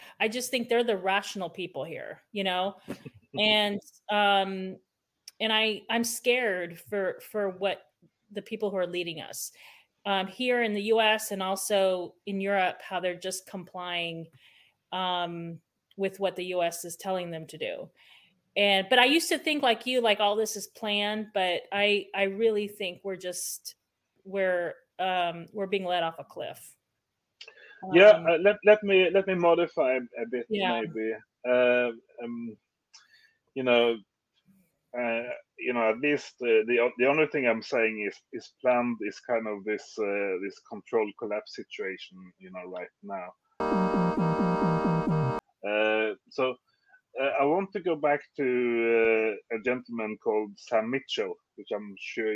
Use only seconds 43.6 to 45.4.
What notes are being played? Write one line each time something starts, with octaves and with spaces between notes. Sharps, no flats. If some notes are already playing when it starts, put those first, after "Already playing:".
Already playing: G3 A#3 D#4
F#3
F3
E3 G3 A#3 D#4
F3
E3
E3
D#3 G3 A#3 D#4
C3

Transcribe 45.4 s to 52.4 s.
Uh, so I want to go back to uh, a gentleman called Sam Mitchell, which I'm sure